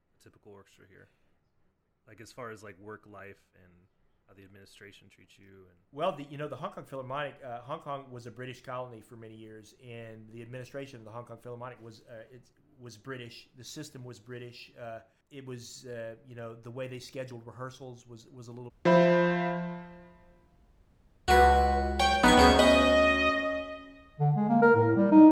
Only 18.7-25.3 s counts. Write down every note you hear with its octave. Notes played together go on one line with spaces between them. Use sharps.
F3 C5 E5 B5
C#2 F#4 B4
C#5 G5
A#1 B3 D#4 C6 C#6
D2 C#4 G#4 C5
C#4 D#5 B5
D3
G#3
A#3
A#4
A2
G3
D#4